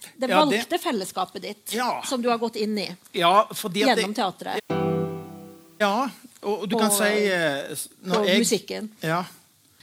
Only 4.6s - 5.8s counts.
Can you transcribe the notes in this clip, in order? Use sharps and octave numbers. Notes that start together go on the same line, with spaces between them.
G2 E3 B3 E4 G4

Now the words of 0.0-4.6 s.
det ja, valgte det, fellesskapet ditt ja. som du har gått inn i ja, gjennom teatret.